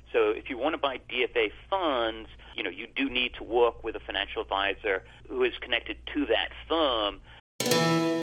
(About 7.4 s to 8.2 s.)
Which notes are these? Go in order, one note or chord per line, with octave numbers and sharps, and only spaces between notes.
G3
B3
E3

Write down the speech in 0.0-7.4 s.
So if you want to buy DFA funds, you know, you do need to work with a financial advisor who is connected to that firm.